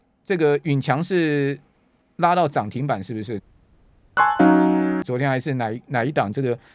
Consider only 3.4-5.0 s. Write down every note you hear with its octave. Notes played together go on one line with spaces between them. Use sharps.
G#5 A5 C6 C#6 E6 F#6
F#3 C#4 D#4 F5